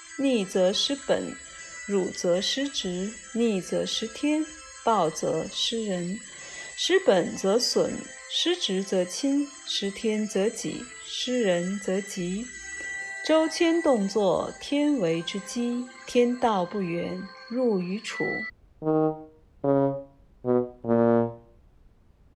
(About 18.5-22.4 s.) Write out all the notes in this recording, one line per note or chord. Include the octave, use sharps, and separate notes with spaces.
D#3
C#3
B2
A#2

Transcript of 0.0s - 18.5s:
逆则失本，辱则失职；逆则失天，暴则失人。失本则损，失职则亲，失天则己，失人则吉。周迁动作，天为之基。天道不远，入于处，